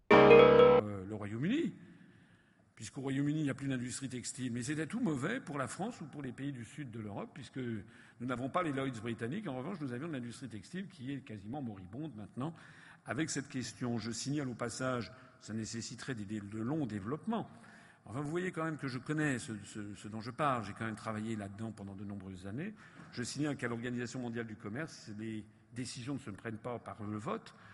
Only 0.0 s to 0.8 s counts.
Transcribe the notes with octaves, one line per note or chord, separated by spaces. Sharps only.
C#2 C#3 G3 A#3 D#4 G#4
A#4
B4
B4